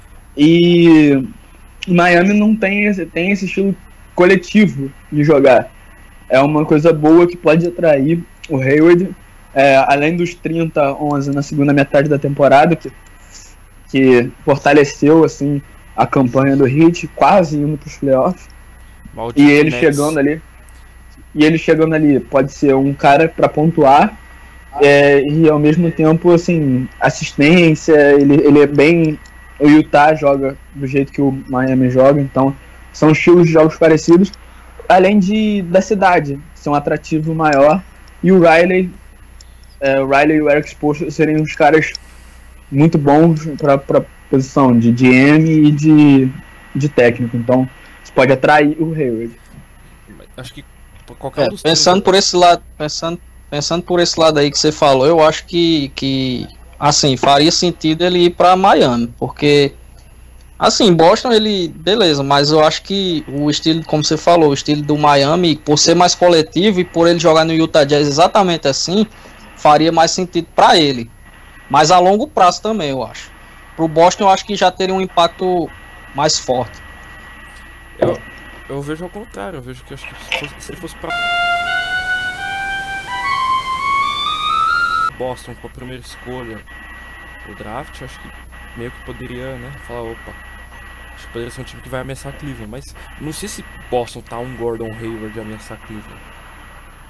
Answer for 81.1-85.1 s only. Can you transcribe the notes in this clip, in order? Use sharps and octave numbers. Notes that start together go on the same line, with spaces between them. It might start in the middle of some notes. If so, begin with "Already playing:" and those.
Already playing: F5
F#5
G5
B5
C#6
C6
C6
C#6
D6
D#6
E6
F6
E6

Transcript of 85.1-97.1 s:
Boston com a primeira escolha, o draft, acho que meio que poderia, né, falar, opa, acho que poderia ser um time que vai ameaçar Cleveland, mas não sei se Boston tá um Gordon Hayward de ameaçar Cleveland.